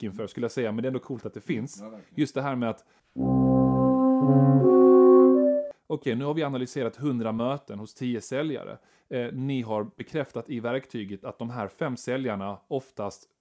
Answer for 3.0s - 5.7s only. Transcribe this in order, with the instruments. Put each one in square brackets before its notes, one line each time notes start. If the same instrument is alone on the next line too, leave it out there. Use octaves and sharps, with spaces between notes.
[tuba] C2 [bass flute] C4
[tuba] C#3
[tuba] C4 [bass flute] F#4
[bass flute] D5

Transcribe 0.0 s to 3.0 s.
inför skulle jag säga, men det är ändå coolt att det finns. Just det här med att